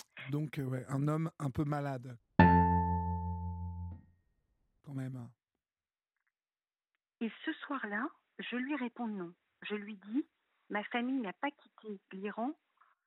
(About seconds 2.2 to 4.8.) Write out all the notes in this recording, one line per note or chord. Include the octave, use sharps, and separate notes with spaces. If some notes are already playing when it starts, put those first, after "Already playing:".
F2 A5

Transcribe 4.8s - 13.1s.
quand même. Et ce soir-là, je lui réponds non. Je lui dis Ma famille n'a pas quitté l'Iran